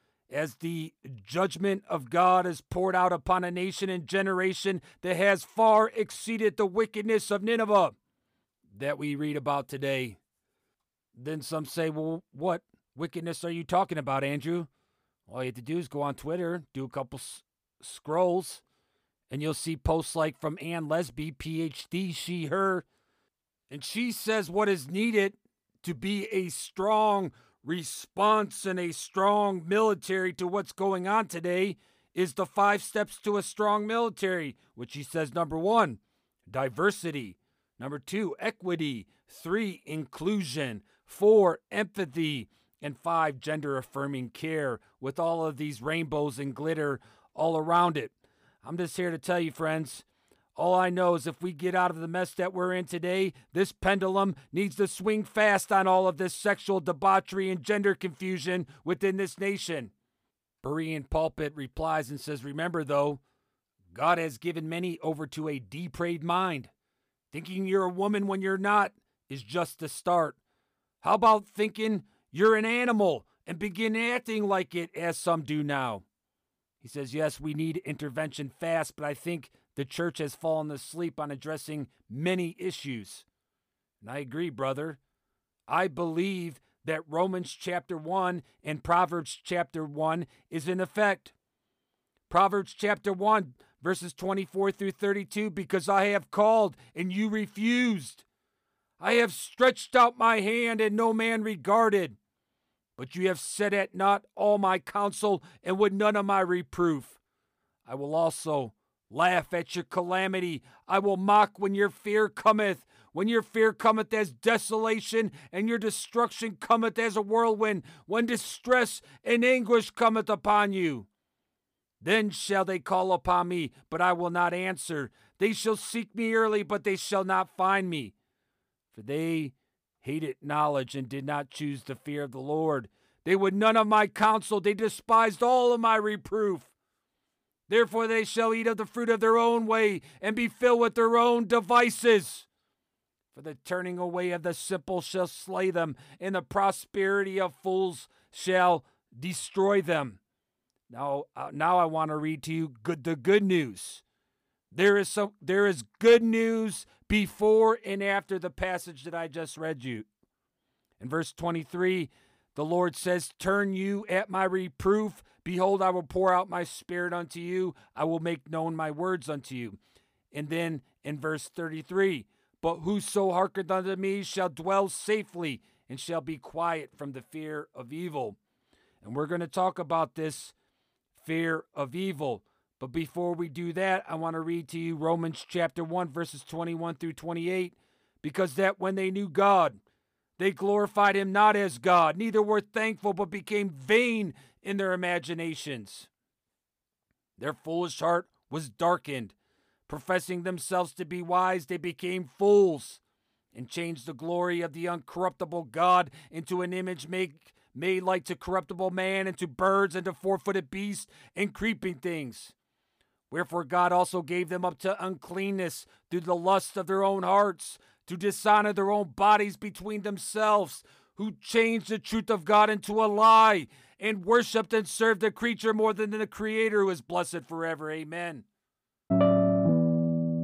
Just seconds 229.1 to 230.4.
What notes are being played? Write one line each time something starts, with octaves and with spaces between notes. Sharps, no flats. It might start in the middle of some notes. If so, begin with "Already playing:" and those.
Already playing: A2 F#3 C#4 E5
D5
E3 B3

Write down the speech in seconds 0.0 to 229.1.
As the judgment of God is poured out upon a nation and generation that has far exceeded the wickedness of Nineveh that we read about today. Then some say, well, what wickedness are you talking about, Andrew? All you have to do is go on Twitter, do a couple s- scrolls, and you'll see posts like from Ann Lesby, PhD, she, her. And she says what is needed to be a strong response and a strong military to what's going on today is the five steps to a strong military, which she says number one, diversity. Number two, equity. Three, inclusion. Four, empathy. And five, gender affirming care with all of these rainbows and glitter all around it. I'm just here to tell you, friends. All I know is if we get out of the mess that we're in today, this pendulum needs to swing fast on all of this sexual debauchery and gender confusion within this nation. Berean Pulpit replies and says, Remember, though, God has given many over to a depraved mind. Thinking you're a woman when you're not is just the start. How about thinking you're an animal and begin acting like it as some do now? He says, Yes, we need intervention fast, but I think the church has fallen asleep on addressing many issues. And I agree, brother. I believe that Romans chapter 1 and Proverbs chapter 1 is in effect. Proverbs chapter 1, verses 24 through 32 because I have called and you refused. I have stretched out my hand and no man regarded. But you have set at naught all my counsel and would none of my reproof. I will also laugh at your calamity. I will mock when your fear cometh. When your fear cometh as desolation, and your destruction cometh as a whirlwind, when distress and anguish cometh upon you. Then shall they call upon me, but I will not answer. They shall seek me early, but they shall not find me. For they hated knowledge and did not choose the fear of the Lord. They would none of my counsel, they despised all of my reproof. Therefore they shall eat of the fruit of their own way and be filled with their own devices. For the turning away of the simple shall slay them, and the prosperity of fools shall destroy them. Now, uh, now I want to read to you good, the good news. There is so there is good news before and after the passage that I just read you. In verse 23, the Lord says, Turn you at my reproof. Behold, I will pour out my spirit unto you. I will make known my words unto you. And then in verse 33, But whoso hearkeneth unto me shall dwell safely and shall be quiet from the fear of evil. And we're going to talk about this fear of evil. But before we do that, I want to read to you Romans chapter 1, verses 21 through 28, because that when they knew God, they glorified him not as God, neither were thankful, but became vain in their imaginations. Their foolish heart was darkened. Professing themselves to be wise, they became fools and changed the glory of the uncorruptible God into an image made, made like to corruptible man, and to birds, and to four footed beasts, and creeping things. Wherefore God also gave them up to uncleanness through the lust of their own hearts, to dishonor their own bodies between themselves, who changed the truth of God into a lie, and worshipped and served the creature more than the Creator who is blessed forever. Amen.